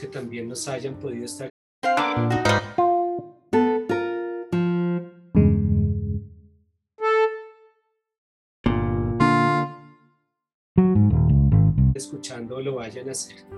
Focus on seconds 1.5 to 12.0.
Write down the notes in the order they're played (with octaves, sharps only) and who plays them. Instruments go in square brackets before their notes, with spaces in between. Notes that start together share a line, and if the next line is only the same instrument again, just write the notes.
[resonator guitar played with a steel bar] C4 C5 F5
[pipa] D3 [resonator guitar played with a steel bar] A#3 B3 D4 [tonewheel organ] D6
[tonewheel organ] A#2
[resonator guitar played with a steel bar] D#4 F#4
[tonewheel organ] G#2 [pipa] G3 D#4 [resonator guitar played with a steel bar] F4 B4 C5
[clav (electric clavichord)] F4
[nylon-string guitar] B3 A4
F4 A#4
F3
[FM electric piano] E2 G2 C#3 G#3
[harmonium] A4
[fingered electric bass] G1 [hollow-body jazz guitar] A#2
[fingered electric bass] D3 A#3 D4 [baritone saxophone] F4
[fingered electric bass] F#3
G#2
D#1
C#2
G#1
C2